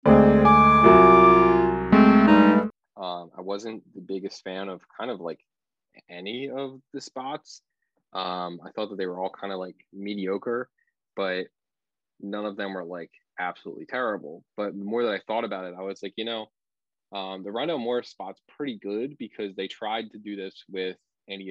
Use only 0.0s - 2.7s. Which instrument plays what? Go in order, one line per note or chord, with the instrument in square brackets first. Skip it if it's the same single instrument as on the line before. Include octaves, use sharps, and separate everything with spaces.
[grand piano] D2 G#3 [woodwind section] C4 [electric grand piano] G#4 D5
[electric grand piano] G#5 [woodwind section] D6
[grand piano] C2 F#3 [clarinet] F4
[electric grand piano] G#3 A3 A4 [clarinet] C4
[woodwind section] G2 G3 [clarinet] D#4